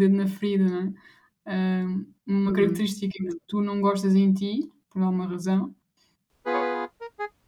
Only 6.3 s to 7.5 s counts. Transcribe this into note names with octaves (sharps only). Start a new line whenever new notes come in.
B3 F4 G#4 B4
C#5
B4
A#4
G#4